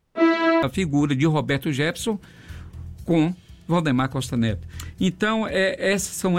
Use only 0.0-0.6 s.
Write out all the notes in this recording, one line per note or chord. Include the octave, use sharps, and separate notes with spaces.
E4